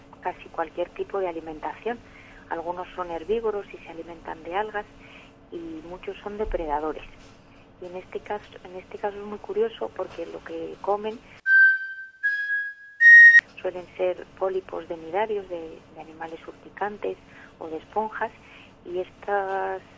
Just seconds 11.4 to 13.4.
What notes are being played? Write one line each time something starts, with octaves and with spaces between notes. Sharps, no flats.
G6
G#6
A#6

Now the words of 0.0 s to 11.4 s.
casi cualquier tipo de alimentación. Algunos son herbívoros y se alimentan de algas y muchos son depredadores. Y en este caso, en este caso es muy curioso porque lo que comen